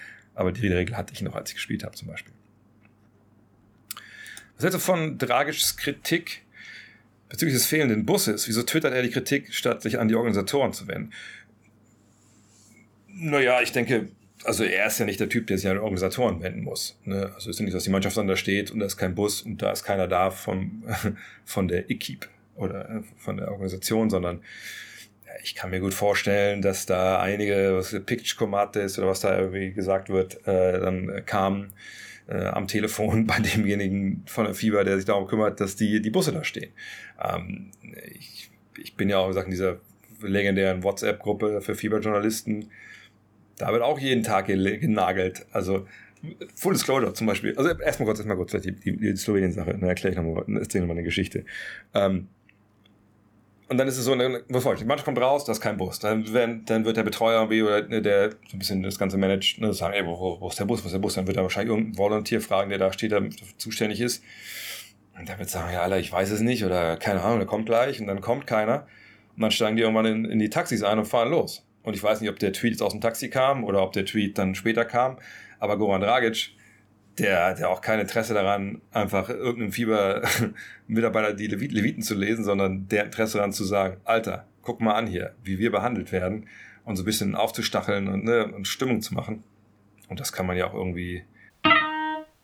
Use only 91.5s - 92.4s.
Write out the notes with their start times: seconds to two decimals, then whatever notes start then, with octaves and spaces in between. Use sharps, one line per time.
91.65 D#4
91.70 E5
91.75 D#5
91.81 D#4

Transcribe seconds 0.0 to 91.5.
Aber die Regel hatte ich noch, als ich gespielt habe zum Beispiel. Was hältst du von Dragics Kritik bezüglich des fehlenden Busses? Wieso twittert er die Kritik, statt sich an die Organisatoren zu wenden? Naja, ich denke, also er ist ja nicht der Typ, der sich an die Organisatoren wenden muss. Ne? Also es ist ja nicht, dass die Mannschaft dann da steht und da ist kein Bus und da ist keiner da von, von der Equipe oder äh, von der Organisation, sondern ich kann mir gut vorstellen, dass da einige, was Pitch ist oder was da irgendwie gesagt wird, äh, dann kam äh, am Telefon bei demjenigen von der Fieber, der sich darum kümmert, dass die, die Busse da stehen. Ähm, ich, ich bin ja auch, wie gesagt, in dieser legendären WhatsApp-Gruppe für Fieberjournalisten. Da wird auch jeden Tag genagelt. Also Full Disclosure zum Beispiel. Also erstmal kurz, erstmal kurz die, die, die Slowenien-Sache. Dann erkläre ich nochmal, erzähle nochmal eine Geschichte. Ähm, und dann ist es so, wollte ich? Die Mannschaft kommt raus, da ist kein Bus. Dann, werden, dann wird der Betreuer irgendwie oder der so ein bisschen das Ganze managt, ne, sagen, ey, wo, wo ist der Bus, wo ist der Bus? Dann wird er wahrscheinlich irgendein Volunteer fragen, der da steht, der zuständig ist. Und der wird sagen, ja, Alter, ich weiß es nicht oder keine Ahnung, der kommt gleich und dann kommt keiner. Und dann steigen die irgendwann in, in die Taxis ein und fahren los. Und ich weiß nicht, ob der Tweet jetzt aus dem Taxi kam oder ob der Tweet dann später kam. Aber Goran Dragic der hat ja auch kein Interesse daran, einfach irgendeinem Fieber-Mitarbeiter die Levit Leviten zu lesen, sondern der Interesse daran zu sagen, Alter, guck mal an hier, wie wir behandelt werden und so ein bisschen aufzustacheln und, ne, und Stimmung zu machen. Und das kann man ja auch irgendwie,